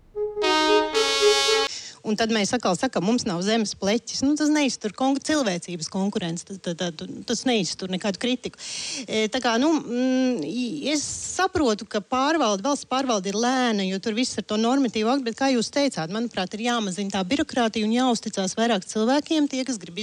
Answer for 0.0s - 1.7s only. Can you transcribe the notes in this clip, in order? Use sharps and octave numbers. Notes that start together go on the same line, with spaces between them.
G#4
G#4
D#4 F#4
G#4
C#4 A4
G#4
A4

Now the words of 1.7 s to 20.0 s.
Un tad mēs atkal sakām, mums nav zemes pleķis. Nu, tas neiztur cilvēcības konkurence konkurence. Tas, tas, tas neiztur nekādu kritiku. E, tā kā, nu, mm, es saprotu, ka pārvalde, valsts pārvalde ir lēna, jo tur viss ir to normatīvu aktu, bet, kā jūs teicāt, manuprāt, ir jāmazina tā birokrātija un jāuzticās vairāk cilvēkiem, tie, kas grib